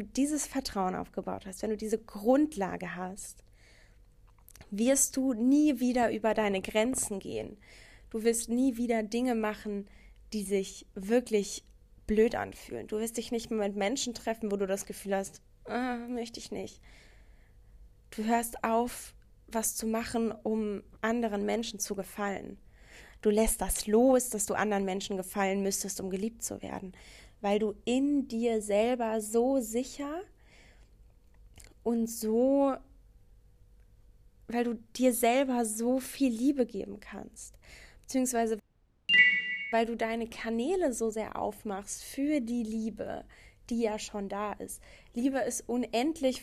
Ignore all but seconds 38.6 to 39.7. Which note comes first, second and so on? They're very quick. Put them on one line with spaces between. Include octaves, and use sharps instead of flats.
F7 B6 C#7